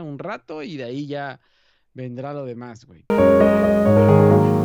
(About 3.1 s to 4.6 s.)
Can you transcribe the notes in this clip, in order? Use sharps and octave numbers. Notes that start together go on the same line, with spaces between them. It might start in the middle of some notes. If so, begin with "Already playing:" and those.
Already playing: G#3 A#4
F#2 C#5
G#3 D#5
G#3 D#5
G#2 C#5
A#4
D#3 G#4
G#4
F#3 A#3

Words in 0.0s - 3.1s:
un rato y de ahí ya vendrá lo demás, güey.